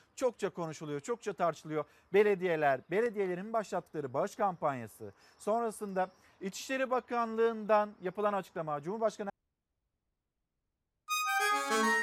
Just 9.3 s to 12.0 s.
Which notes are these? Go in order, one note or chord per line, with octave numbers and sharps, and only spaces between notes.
D#6
G5
G#4
C#4
A3
A#5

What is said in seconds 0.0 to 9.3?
çokça konuşuluyor, çokça tartışılıyor. Belediyeler, belediyelerin başlattıkları bağış kampanyası, sonrasında İçişleri Bakanlığı'ndan yapılan açıklama, Cumhurbaşkanı